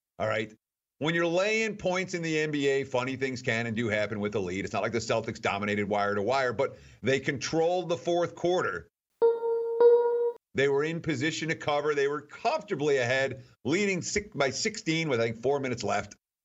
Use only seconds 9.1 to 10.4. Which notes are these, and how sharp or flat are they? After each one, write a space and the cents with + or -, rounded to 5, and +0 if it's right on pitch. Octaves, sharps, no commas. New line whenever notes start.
A#4 -15
A#4 +35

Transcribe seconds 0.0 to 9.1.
All right. When you're laying points in the NBA, funny things can and do happen with the lead. It's not like the Celtics dominated wire to wire, but they controlled the fourth quarter